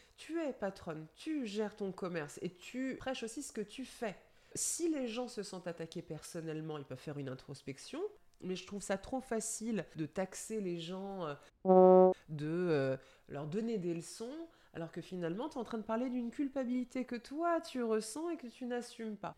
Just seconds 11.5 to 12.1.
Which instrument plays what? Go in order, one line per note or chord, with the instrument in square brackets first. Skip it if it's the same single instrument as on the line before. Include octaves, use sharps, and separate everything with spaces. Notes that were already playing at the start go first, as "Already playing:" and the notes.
[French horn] F#3